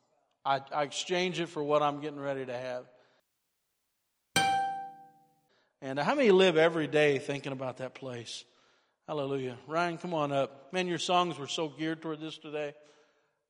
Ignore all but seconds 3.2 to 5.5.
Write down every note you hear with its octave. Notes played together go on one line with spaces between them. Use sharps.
G5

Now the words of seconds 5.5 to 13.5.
And how many live every day thinking about that place? Hallelujah. Ryan, come on up. Man, your songs were so geared toward this today.